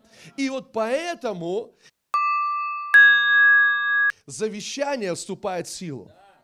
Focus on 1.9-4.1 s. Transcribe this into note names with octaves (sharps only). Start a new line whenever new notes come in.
D6
G#6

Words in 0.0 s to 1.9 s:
И вот поэтому